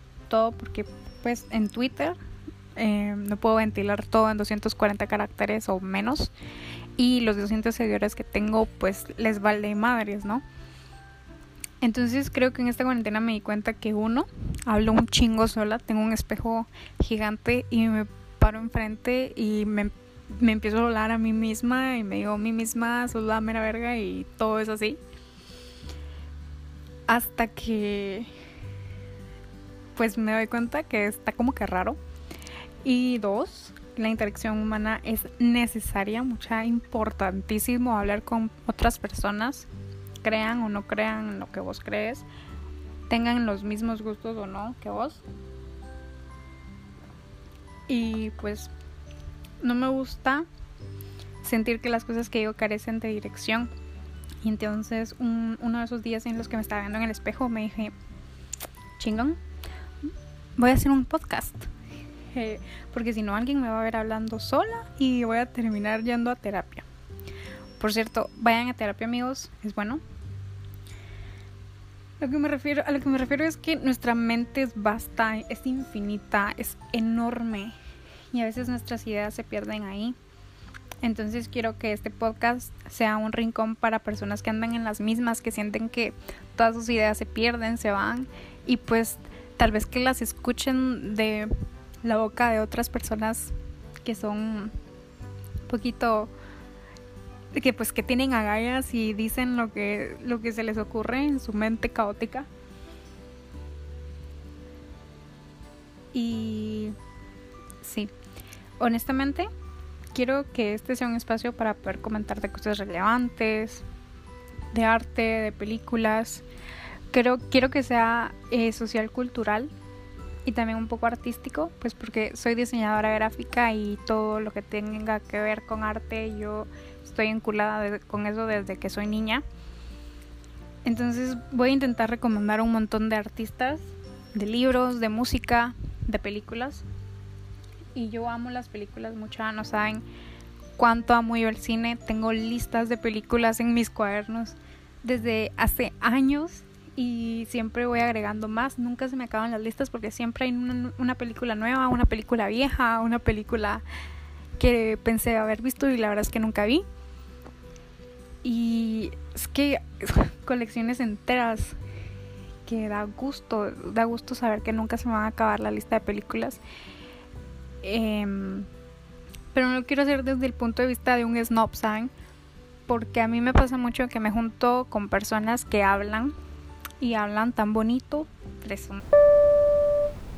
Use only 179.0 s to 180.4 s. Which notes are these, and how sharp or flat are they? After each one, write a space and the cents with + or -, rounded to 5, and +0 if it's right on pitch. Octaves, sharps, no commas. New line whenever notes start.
D5 -10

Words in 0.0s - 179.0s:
todo porque pues en Twitter eh, no puedo ventilar todo en 240 caracteres o menos. Y los 200 seguidores que tengo, pues les vale madres, ¿no? Entonces creo que en esta cuarentena me di cuenta que uno, hablo un chingo sola, tengo un espejo gigante y me paro enfrente y me, me empiezo a hablar a mí misma y me digo a mí misma, sos la mera verga y todo es así. Hasta que pues me doy cuenta que está como que raro y dos, la interacción humana es necesaria, mucha, importantísimo hablar con otras personas, crean o no crean lo que vos crees, tengan los mismos gustos o no que vos. Y pues no me gusta sentir que las cosas que digo carecen de dirección. Y entonces uno de esos días en los que me estaba viendo en el espejo me dije, chingón, voy a hacer un podcast porque si no alguien me va a ver hablando sola y voy a terminar yendo a terapia. Por cierto, vayan a terapia amigos, es bueno. Lo que me refiero, a lo que me refiero es que nuestra mente es vasta, es infinita, es enorme y a veces nuestras ideas se pierden ahí. Entonces quiero que este podcast sea un rincón para personas que andan en las mismas, que sienten que todas sus ideas se pierden, se van y pues tal vez que las escuchen de la boca de otras personas que son un poquito que pues que tienen agallas y dicen lo que lo que se les ocurre en su mente caótica. Y sí honestamente quiero que este sea un espacio para poder comentar de cosas relevantes de arte de películas. Creo, quiero que sea eh, social cultural y también un poco artístico, pues porque soy diseñadora gráfica y todo lo que tenga que ver con arte, yo estoy enculada con eso desde que soy niña. Entonces voy a intentar recomendar un montón de artistas, de libros, de música, de películas. Y yo amo las películas mucho, no saben cuánto amo yo el cine. Tengo listas de películas en mis cuadernos desde hace años y siempre voy agregando más. Nunca se me acaban las listas porque siempre hay una, película nueva, una película vieja, una película que pensé haber visto y la verdad es que nunca vi. Y es que colecciones enteras que da gusto, da gusto saber que nunca se me va a acabar la lista de películas. Em, pero no lo quiero hacer desde el punto de vista de un snob, ¿saben? Porque a mí me pasa mucho que me junto con personas que hablan y hablan tan bonito,